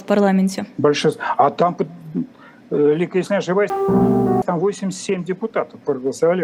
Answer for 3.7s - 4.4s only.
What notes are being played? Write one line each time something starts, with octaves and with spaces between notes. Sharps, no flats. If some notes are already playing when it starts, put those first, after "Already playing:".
Already playing: G4
C2 B2 A3
F#4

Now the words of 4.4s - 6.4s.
там 87 депутатов проголосовали